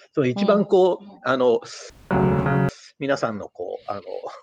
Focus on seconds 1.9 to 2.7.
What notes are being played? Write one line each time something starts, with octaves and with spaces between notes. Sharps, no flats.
E1 D2 C#3 F#3
C#3 F#3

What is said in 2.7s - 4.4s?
皆さんのこう、あの、